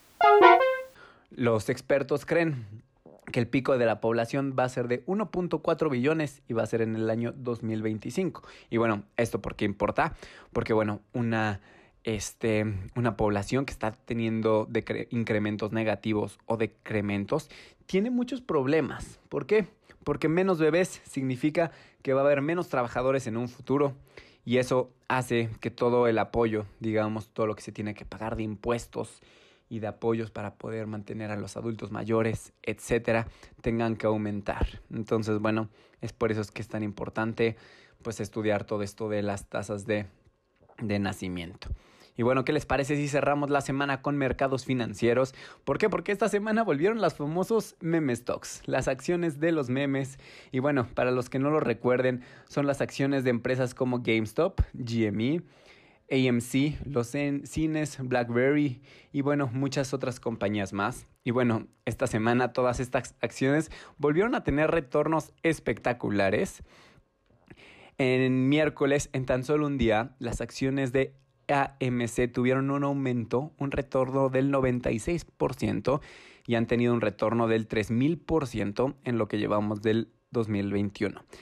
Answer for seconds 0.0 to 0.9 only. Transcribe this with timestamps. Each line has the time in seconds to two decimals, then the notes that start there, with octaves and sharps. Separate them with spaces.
0.21 G#4 F5
0.41 F4 F#4 A#4 B4 F5 F#5
0.60 C5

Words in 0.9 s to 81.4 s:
Los expertos creen que el pico de la población va a ser de 1.4 billones y va a ser en el año 2025. Y bueno, ¿esto por qué importa? Porque bueno, una este, una población que está teniendo incrementos negativos o decrementos, tiene muchos problemas. ¿Por qué? Porque menos bebés significa que va a haber menos trabajadores en un futuro y eso hace que todo el apoyo, digamos, todo lo que se tiene que pagar de impuestos y de apoyos para poder mantener a los adultos mayores, etcétera, tengan que aumentar. Entonces, bueno, es por eso es que es tan importante pues estudiar todo esto de las tasas de de nacimiento. Y bueno, ¿qué les parece si cerramos la semana con mercados financieros? ¿Por qué? Porque esta semana volvieron las famosos meme stocks, las acciones de los memes. Y bueno, para los que no lo recuerden, son las acciones de empresas como GameStop, GME, AMC, los cines, BlackBerry y bueno, muchas otras compañías más. Y bueno, esta semana todas estas acciones volvieron a tener retornos espectaculares. En miércoles, en tan solo un día, las acciones de AMC tuvieron un aumento, un retorno del 96% y han tenido un retorno del 3000% en lo que llevamos del 2021.